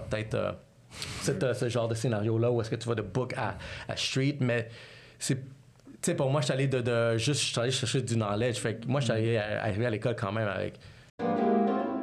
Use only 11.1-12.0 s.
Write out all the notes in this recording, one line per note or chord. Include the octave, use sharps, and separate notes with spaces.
F3 G3 G#3 A#3 B3 D4
G#3 A#3 E4 F#4 G4
C4 C#4 F4 F#4
E4